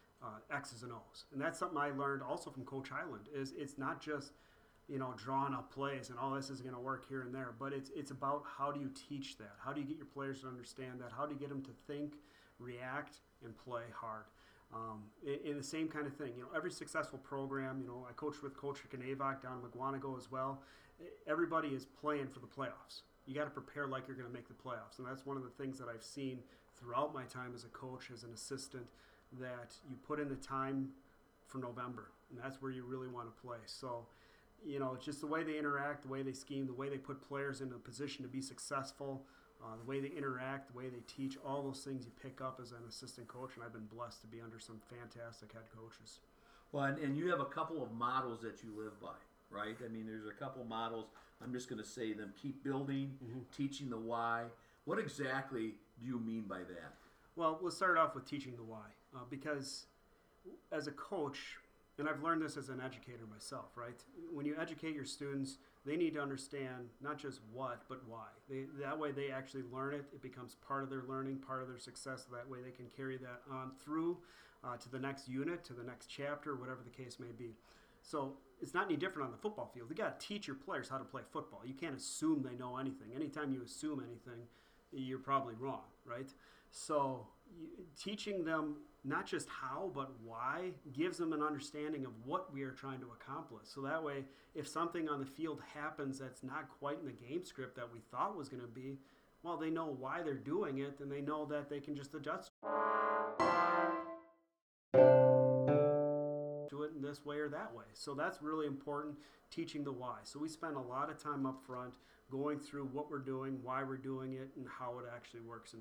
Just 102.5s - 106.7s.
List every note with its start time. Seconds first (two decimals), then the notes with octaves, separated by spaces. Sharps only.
102.64 A2 G#3 D4
103.40 G2 F3 E4 E5 C6
104.94 C3 D4
105.68 D3